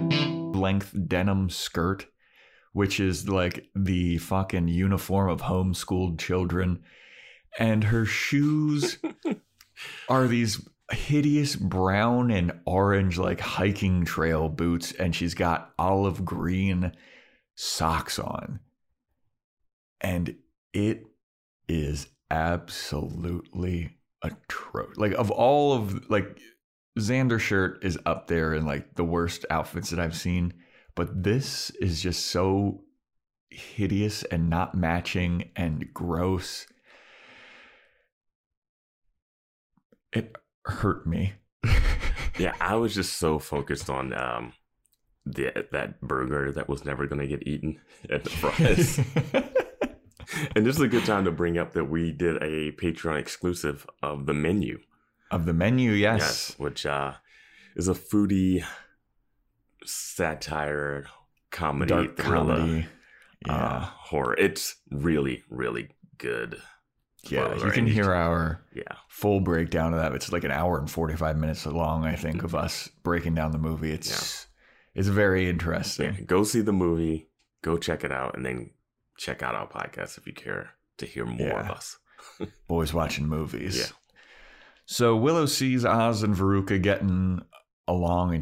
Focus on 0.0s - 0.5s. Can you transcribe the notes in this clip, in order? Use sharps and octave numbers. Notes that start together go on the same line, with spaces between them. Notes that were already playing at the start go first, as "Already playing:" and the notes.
Already playing: G2 E3 C4
D3